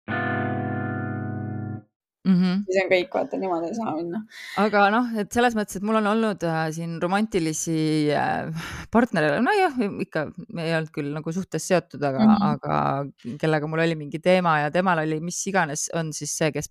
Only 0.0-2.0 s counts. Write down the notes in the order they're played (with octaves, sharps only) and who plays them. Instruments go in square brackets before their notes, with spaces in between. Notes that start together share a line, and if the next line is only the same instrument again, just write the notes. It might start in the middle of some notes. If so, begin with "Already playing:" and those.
[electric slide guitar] G#2 C3 B3 F4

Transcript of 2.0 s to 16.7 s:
mm. -hmm. siis on kõik, vaata niimoodi ei saa minna. aga noh, et selles mõttes, et mul on olnud äh, siin romantilisi äh, partnereid, nojah, ikka me ei olnud küll nagu suhtes seotud, aga mm, -hmm. aga kellega mul oli mingi teema ja temal oli mis iganes, on siis see, kes